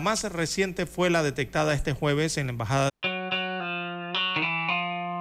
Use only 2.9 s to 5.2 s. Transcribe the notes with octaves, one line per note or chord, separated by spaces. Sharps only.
F#3
F#3
F3
F#3
D#3
E3
F3